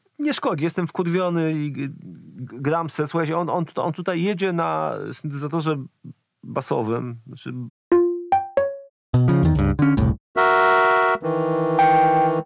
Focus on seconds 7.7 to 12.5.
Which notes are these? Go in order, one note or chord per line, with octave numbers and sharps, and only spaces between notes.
F4
G5
C#5
B2
C#3 F3
E2 D#3
C#2 G2
D3 C#4
E1 C2 A2
F#4 A#4 E5
D#3 E3
G5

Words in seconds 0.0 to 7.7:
nie szkodzi, jestem wkurwiony i gram se, słuchajcie, on, on, on tutaj jedzie na syntezatorze basowym, znaczy